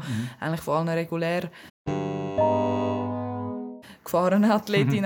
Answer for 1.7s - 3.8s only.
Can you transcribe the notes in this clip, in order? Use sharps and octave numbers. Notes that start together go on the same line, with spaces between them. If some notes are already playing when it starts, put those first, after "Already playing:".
G2 D3 F#3
G#2 G#3 B3 D#5 A#5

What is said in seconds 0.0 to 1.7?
Also eigentlich von allen regulär